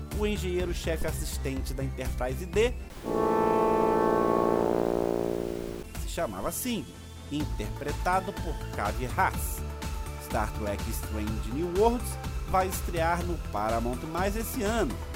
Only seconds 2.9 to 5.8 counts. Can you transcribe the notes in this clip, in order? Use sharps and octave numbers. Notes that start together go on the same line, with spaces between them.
A#1 E3 A3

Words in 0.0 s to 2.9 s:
o engenheiro-chefe assistente da Enterprise D